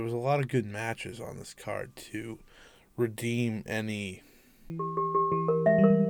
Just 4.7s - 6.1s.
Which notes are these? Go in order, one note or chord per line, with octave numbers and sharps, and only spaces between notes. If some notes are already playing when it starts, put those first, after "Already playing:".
Already playing: E3
G4
G4
G4
E3 G4
A#4
G#3 E5
G3
A#4
G3